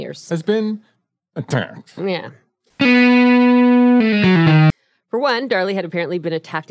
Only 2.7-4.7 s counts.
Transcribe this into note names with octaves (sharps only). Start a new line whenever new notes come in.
C#4
B3
A3
G#3
F#3
E3
D#3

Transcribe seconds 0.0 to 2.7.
ears. Has been attacked. Yeah.